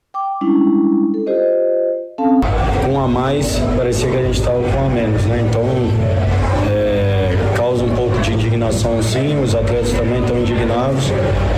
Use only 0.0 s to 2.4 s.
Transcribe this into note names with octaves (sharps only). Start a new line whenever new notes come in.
G5 D6
G3 G#3 C#4 D4 E4
A4
F4 G4 C5 D#5
C4 C#4 A4 F5 A5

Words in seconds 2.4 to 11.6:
com um a mais, parecia que a gente estava com um a menos, né? Então, é, causa um pouco de indignação sim, os atletas também estão indignados.